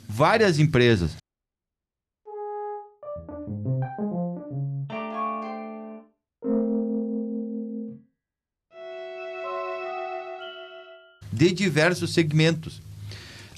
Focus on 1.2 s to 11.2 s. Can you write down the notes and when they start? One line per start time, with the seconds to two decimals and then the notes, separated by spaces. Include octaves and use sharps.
2.27 G#4
3.03 D5
3.16 E2
3.29 D4
3.47 G#2
3.65 C3
3.82 G5
3.98 G#3
4.11 F3
4.36 D4
4.51 C#3
4.90 A3 D4 G4 A#5 C6 D6
5.10 F4 G#5 C#6
5.42 C5 G5 C6
6.42 A3 C4 A#4
8.74 F#4 E5
9.44 C#5 C6 E6
9.84 F#5 G5 D#6
10.39 F6 F#7 G7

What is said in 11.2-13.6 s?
de diversos segmentos.